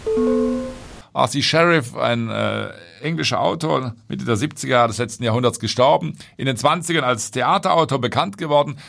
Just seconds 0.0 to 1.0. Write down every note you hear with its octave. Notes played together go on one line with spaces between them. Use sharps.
A4
B3
C5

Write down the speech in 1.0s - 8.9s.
R.C. Sheriff, ein äh, englischer Autor, Mitte der 70er Jahre des letzten Jahrhunderts gestorben. In den 20ern als Theaterautor bekannt geworden.